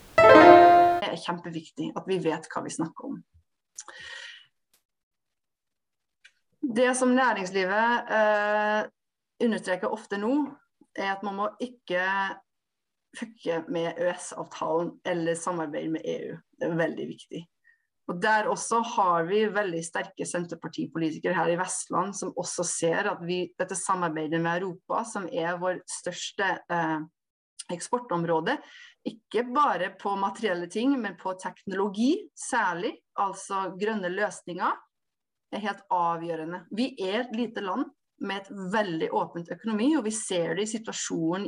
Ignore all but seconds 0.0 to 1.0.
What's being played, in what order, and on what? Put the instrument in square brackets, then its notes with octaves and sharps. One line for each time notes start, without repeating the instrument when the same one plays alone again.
[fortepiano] E5
A4
C5
D#4
F4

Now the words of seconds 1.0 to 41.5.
er kjempeviktig at vi vet hva vi snakker om. Det som næringslivet eh, understreker ofte nå, er at man må ikke fucke med EØS-avtalen eller samarbeide med EU. Det er veldig viktig. Og Der også har vi veldig sterke senterpartipolitikere her i Vestland som også ser at vi, dette samarbeidet med Europa, som er vår største eh, eksportområde, ikke bare på materielle ting, men på teknologi særlig, altså grønne løsninger, er helt avgjørende. Vi er et lite land med et veldig åpent økonomi, og vi ser det i situasjonen